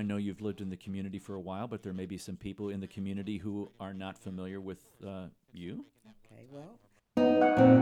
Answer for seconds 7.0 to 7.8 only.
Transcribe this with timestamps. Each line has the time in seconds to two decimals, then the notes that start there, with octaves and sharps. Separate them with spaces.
7.17 B3 D#4
7.41 F#5
7.57 A#2 C4